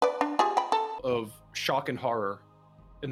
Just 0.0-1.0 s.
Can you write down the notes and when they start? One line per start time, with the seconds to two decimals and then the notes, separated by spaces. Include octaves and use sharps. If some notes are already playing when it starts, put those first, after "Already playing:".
0.02 B4 D5
0.21 D4
0.39 F4 G4 G#4
0.57 G5 B5
0.72 A4